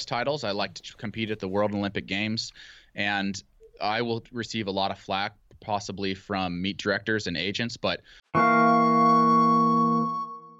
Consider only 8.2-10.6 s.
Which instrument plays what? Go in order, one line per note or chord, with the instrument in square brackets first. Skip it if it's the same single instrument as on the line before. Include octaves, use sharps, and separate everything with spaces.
[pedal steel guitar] E3 A#3 F5 [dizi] C#6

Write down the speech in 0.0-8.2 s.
titles. I like to compete at the World and Olympic Games, and I will receive a lot of flack possibly from meet directors and agents, but